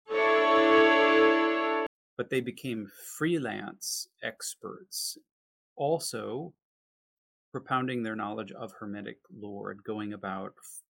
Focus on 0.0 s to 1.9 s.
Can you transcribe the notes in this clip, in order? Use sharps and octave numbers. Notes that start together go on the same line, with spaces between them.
D4 E4 A4 C#5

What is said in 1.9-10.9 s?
but they became freelance experts, also propounding their knowledge of Hermetic lore and going about